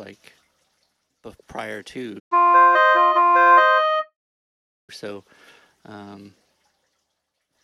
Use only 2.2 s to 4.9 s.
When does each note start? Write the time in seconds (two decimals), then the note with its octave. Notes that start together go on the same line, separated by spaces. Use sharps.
2.32 F4
2.54 C5
2.75 D#5
2.95 F4
3.15 F4
3.35 C5
3.57 D#5